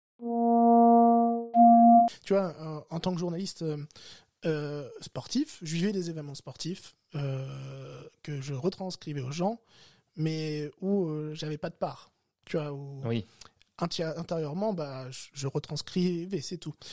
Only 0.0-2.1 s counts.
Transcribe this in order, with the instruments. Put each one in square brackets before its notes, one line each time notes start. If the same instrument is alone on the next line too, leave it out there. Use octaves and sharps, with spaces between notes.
[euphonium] A#3
[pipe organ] A#3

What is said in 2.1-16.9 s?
tu vois, euh, en tant que journaliste euh, euh, sportif, je vivais des événements sportifs euh, que je retranscrivais aux gens, mais où euh, j'avais pas de part, tu vois, où Oui. intérieurement, bah, je, retranscrivais, c'est tout.